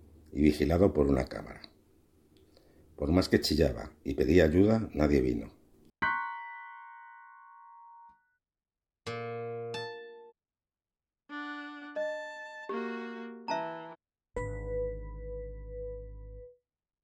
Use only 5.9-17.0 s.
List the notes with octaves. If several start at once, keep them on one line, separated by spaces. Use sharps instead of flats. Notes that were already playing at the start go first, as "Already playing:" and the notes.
A#5 C6 C#6 F#6 G6 B6
A#2
A5
D4 F#5
D#5 A5
A#3 F#4 G4
E3 E5 A5 A#5
G#1 D3 B4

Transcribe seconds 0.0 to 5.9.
y vigilado por una cámara. Por más que chillaba y pedía ayuda, nadie vino,